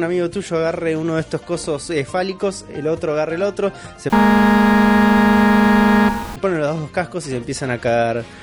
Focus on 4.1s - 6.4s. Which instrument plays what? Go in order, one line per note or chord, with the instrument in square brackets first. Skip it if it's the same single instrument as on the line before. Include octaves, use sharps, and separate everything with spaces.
[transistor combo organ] G#3 A#3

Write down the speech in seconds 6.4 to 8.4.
ponen los dos cascos y se empiezan a cagar